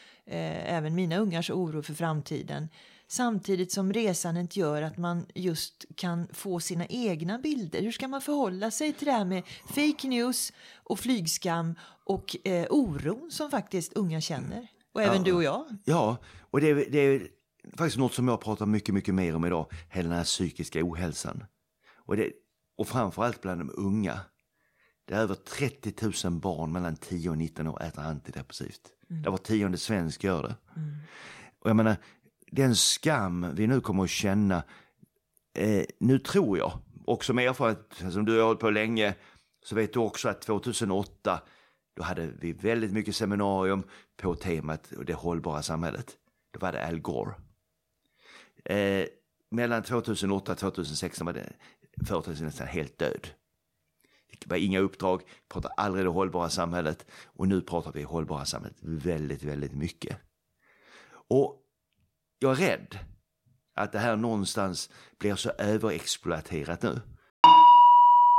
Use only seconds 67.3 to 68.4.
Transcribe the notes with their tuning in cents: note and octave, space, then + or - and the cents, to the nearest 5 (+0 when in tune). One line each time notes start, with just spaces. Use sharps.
B5 -30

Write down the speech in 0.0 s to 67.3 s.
eh, även mina ungars oro för framtiden. Samtidigt som resandet gör att man just kan få sina egna bilder. Hur ska man förhålla sig till det här med fake news och flygskam och eh, oron som faktiskt unga känner? Och även ja. du och jag. Ja, och det är, det är faktiskt något som jag pratar mycket, mycket mer om idag. Hela den här psykiska ohälsan. Och, det, och framförallt bland de unga. Det är över 30 000 barn mellan 10 och 19 år äter antidepressivt. Mm. Det var tionde svensk gör det. Mm. Och jag menar, den skam vi nu kommer att känna, eh, nu tror jag, också med erfarenhet som du har hållit på länge, så vet du också att 2008, då hade vi väldigt mycket seminarium på temat det hållbara samhället. Då var det Al Gore. Eh, mellan 2008 och 2016 var det företaget nästan helt död. Det var inga uppdrag, pratade aldrig det hållbara samhället och nu pratar vi hållbara samhället väldigt, väldigt mycket. Och jag är rädd att det här någonstans blir så överexploaterat nu.